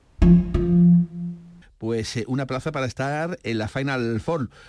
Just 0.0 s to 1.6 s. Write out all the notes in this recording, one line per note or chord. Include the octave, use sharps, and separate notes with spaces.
F3
F3